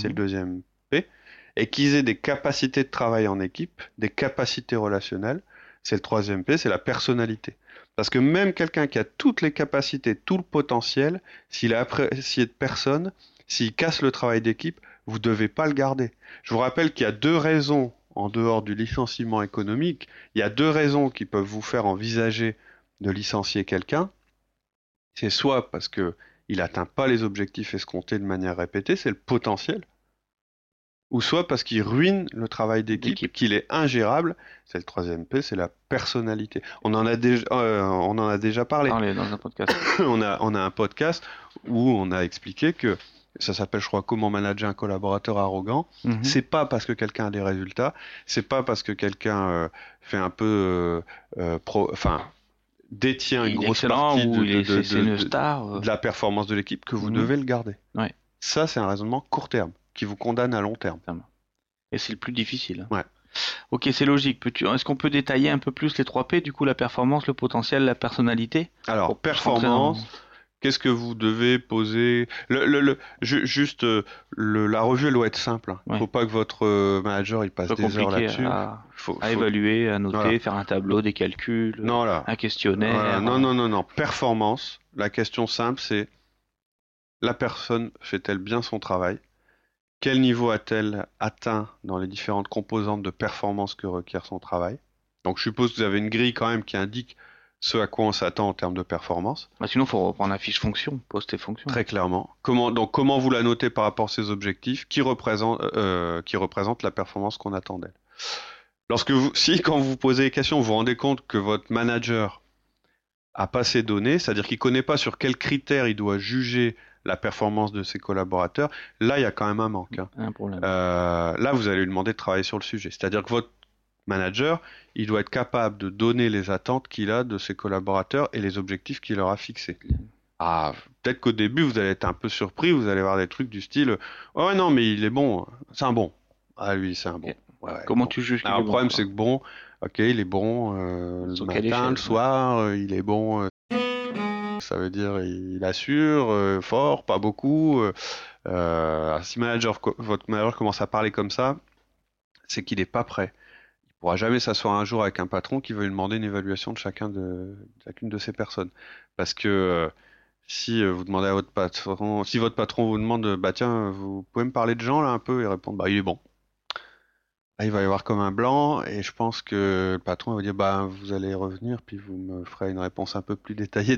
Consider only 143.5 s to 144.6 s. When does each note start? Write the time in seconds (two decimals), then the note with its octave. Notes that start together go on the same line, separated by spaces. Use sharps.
143.71 B3
144.14 G#3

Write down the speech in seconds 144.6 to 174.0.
ça veut dire il assure, euh, fort, pas beaucoup. euh, si manager, votre manager commence à parler comme ça, c'est qu'il n'est pas prêt. Il pourra jamais s'asseoir un jour avec un patron qui veut lui demander une évaluation de chacun de, de chacune de ces personnes, parce que euh, si vous demandez à votre patron, si votre patron vous demande, bah tiens, vous pouvez me parler de Jean là un peu, et répondre, bah il est bon. Là, il va y avoir comme un blanc, et je pense que le patron va dire, bah vous allez revenir, puis vous me ferez une réponse un peu plus détaillée